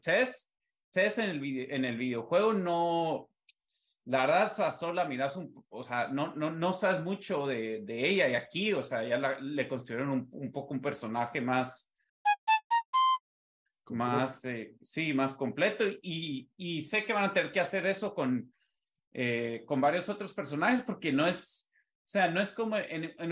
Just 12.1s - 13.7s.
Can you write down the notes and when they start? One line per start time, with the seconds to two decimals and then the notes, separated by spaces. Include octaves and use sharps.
12.25 G#5
12.48 A5
12.71 A#5
12.94 C6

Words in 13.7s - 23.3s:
Completo. más, eh, sí, más completo y, y sé que van a tener que hacer eso con, eh, con varios otros personajes porque no es, o sea, no es como en, en